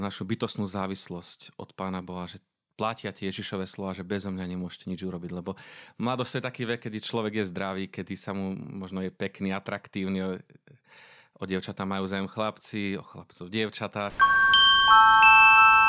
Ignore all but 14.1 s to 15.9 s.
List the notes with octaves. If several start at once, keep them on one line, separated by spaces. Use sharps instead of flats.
C#6 G6
G7
A5 C#6 E6 G6
E7
B5 E6 G6